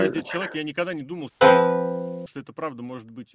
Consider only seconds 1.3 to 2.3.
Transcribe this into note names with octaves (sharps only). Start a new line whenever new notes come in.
F3 C4 B4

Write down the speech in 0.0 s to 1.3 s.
правда, человек, я никогда не думал,